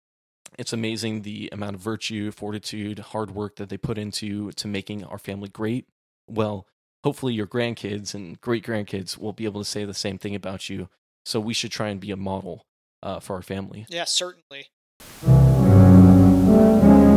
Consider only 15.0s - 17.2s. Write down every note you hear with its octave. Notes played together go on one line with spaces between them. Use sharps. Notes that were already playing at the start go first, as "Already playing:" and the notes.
C2 E3
F#1 G2 F#3 G3 C#4
E2 G3 A3
D#2 F3 G#3 C#4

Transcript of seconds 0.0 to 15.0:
It's amazing the amount of virtue, fortitude, hard work that they put into to making our family great. Well, hopefully your grandkids and great grandkids will be able to say the same thing about you. So we should try and be a model uh, for our family. Yeah, certainly.